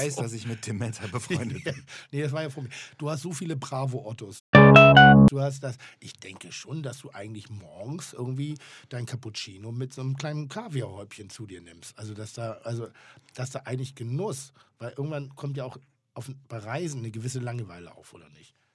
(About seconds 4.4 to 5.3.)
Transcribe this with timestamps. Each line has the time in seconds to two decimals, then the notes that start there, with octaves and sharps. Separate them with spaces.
4.55 C#2 C#3 G#3 D5
4.76 E5
4.97 F#5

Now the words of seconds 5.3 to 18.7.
Du hast das. Ich denke schon, dass du eigentlich morgens irgendwie dein Cappuccino mit so einem kleinen Kaviarhäubchen zu dir nimmst. Also, dass da, also, dass da eigentlich Genuss, weil irgendwann kommt ja auch auf, bei Reisen eine gewisse Langeweile auf, oder nicht?